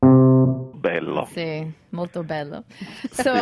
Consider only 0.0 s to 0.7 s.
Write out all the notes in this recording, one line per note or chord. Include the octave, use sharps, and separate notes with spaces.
C3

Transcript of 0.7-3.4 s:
bello. Sì, molto bello. So